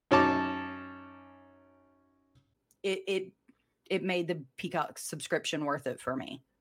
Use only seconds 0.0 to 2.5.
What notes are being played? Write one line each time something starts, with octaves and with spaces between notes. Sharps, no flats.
F#2 C#4 D#4 A5 D6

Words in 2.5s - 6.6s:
it it it made the peacock subscription worth it for me